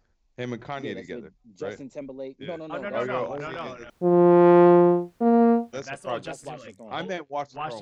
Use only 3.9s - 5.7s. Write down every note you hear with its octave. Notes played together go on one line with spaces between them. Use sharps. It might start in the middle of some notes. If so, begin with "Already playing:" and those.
F3
A#3